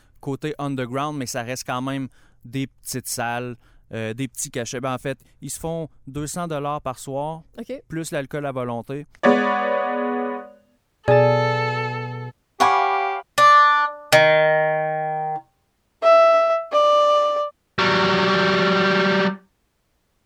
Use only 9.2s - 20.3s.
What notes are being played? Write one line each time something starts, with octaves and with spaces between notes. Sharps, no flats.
G#3 B3 C#5 D5
B2 G#4 A4 D5 A5
G4 C#5 F5 F#5 G#5 B5 D6
D4
D#3
E5
D5
F#3 G3